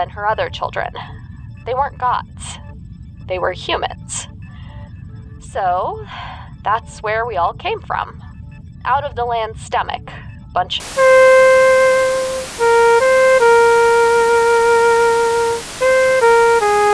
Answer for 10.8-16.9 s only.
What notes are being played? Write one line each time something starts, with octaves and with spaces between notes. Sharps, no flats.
C5
A#4
C5
A#4
C5
A#4
G#4